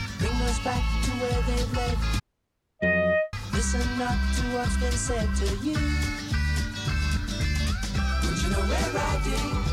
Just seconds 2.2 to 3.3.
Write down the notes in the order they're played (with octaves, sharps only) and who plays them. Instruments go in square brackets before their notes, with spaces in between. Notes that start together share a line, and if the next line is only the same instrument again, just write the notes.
[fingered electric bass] F2 F#3 [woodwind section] D#5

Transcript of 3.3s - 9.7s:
Listen not to what's been said to you. Would you know we're riding